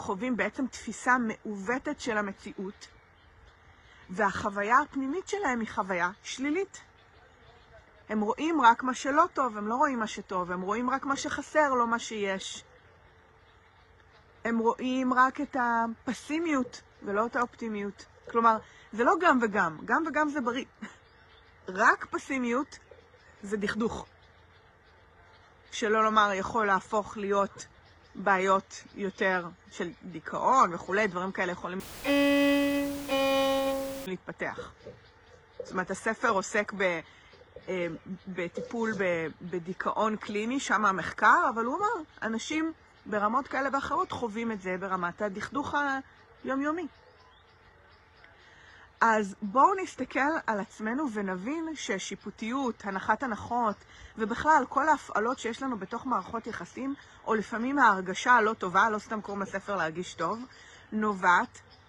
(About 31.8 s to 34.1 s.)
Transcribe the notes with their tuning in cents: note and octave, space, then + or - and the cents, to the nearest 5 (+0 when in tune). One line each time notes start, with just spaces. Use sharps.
C#4 +35
C#4 -40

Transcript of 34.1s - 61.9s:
להתפתח. זאת אומרת, הספר עוסק ב, בטיפול בדיכאון קליני, שם המחקר, אבל הוא אמר, אנשים ברמות כאלה ואחרות חווים את זה ברמת הדכדוך היומיומי. אז בואו נסתכל על עצמנו ונבין ששיפוטיות, הנחת הנחות, ובכלל כל ההפעלות שיש לנו בתוך מערכות יחסים, או לפעמים ההרגשה הלא טובה, לא סתם קוראים לספר להרגיש טוב, נובעת